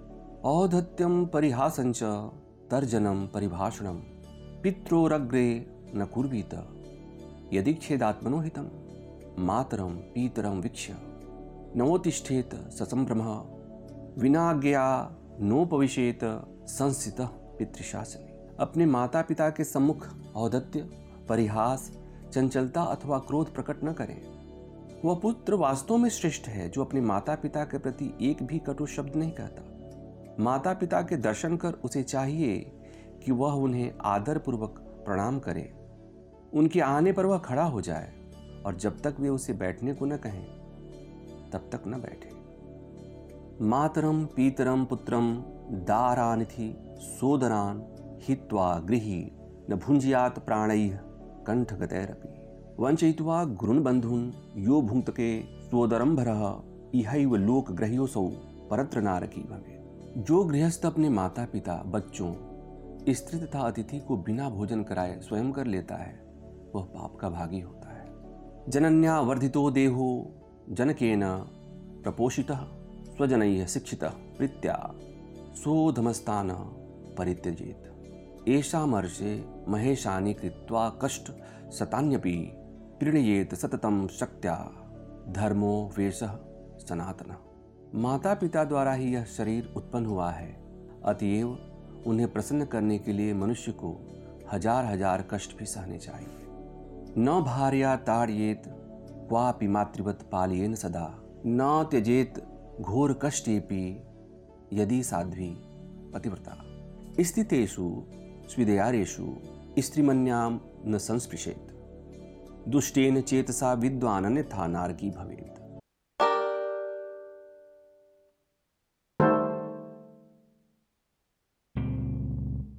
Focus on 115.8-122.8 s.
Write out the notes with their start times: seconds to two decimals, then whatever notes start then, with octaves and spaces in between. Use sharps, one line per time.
116.20 D4 G4 A#4
119.20 D#3 G3 A3 F#4 A4 C5
121.76 C#2 A#2 G3 C4